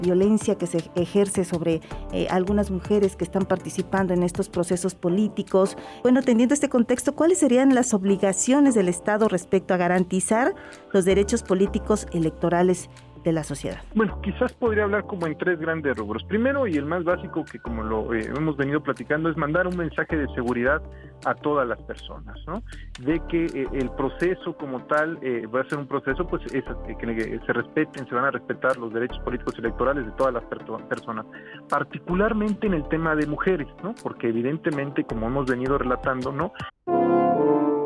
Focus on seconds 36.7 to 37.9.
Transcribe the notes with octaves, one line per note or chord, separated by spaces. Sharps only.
G#2 C#3 F3 B3 F4
D3 D#4 A4